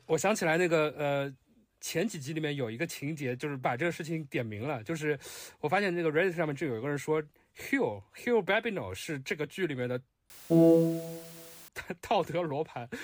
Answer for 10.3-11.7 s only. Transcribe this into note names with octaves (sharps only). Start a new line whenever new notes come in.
E3